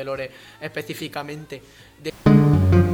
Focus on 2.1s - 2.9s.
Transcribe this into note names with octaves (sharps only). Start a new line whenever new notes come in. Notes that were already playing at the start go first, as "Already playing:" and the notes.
D3 G#3
F#2
F3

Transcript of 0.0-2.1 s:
lore específicamente. De